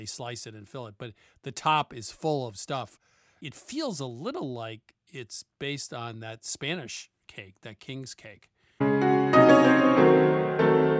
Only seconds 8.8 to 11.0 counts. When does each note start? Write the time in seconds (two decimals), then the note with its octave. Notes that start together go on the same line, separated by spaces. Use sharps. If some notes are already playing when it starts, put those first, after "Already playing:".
Already playing: C#3 G#3 C#4
9.02 F#4
9.33 C3 F#3 C#4 D#4 D#5
9.49 C#4 C#5
9.64 C4 C5
9.96 D#3 F#3 A3 C4
10.59 D#3 F#3 A3 C4 A4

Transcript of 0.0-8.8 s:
They slice it and fill it, but the top is full of stuff. It feels a little like it's based on that Spanish cake, that king's cake.